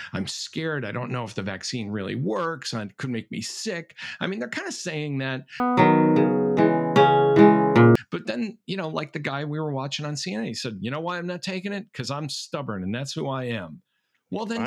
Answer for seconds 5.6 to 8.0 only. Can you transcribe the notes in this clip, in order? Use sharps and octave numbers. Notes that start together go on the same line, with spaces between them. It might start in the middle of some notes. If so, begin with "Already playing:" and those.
Already playing: B3
D#3 F#3
C#3
E3 G#3
C#3 C#4
E3 G#3
A#2